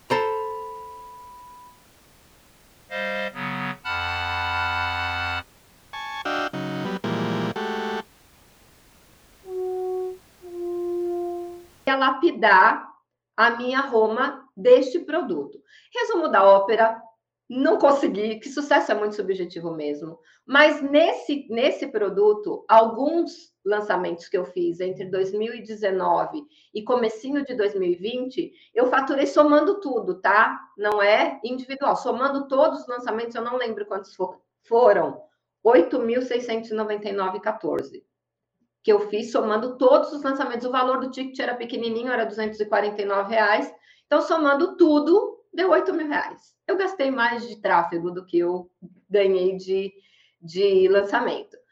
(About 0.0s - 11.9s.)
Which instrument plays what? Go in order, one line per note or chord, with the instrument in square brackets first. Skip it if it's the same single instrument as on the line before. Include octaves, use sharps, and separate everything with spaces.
[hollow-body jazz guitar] A4 C5 A#5 [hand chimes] B5
[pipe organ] G3 C5 D#5 F5
C#3 F#3 B3
F2 F#5 A5 B5 F6 F#6
[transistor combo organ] G#5 A5 C#6
D4 F#4 D#5 F5 G5 E6
C#3 F#3 D#4
F#3 G3 B3
A#2 E3 F3 G3 G#3 A#3
G#3 A3 F#4 G4 A4
[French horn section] F#4
F4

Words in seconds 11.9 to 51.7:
a lapidar a minha Roma deste produto. Resumo da ópera, não consegui, que sucesso é muito subjetivo mesmo. Mas nesse, nesse produto, alguns lançamentos que eu fiz entre 2019 e comecinho de 2020, eu faturei somando tudo, tá? Não é individual, somando todos os lançamentos, eu não lembro quantos for, foram. 8.699,14 que eu fiz somando todos os lançamentos. O valor do ticket era pequenininho, era 249 reais. Então, somando tudo, deu 8 mil reais. Eu gastei mais de tráfego do que eu ganhei de, de lançamento.